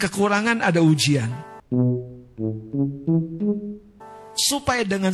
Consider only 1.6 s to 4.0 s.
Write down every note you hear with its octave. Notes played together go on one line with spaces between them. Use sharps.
B2
A2
C#3
E3
G#3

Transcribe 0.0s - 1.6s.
kekurangan ada ujian.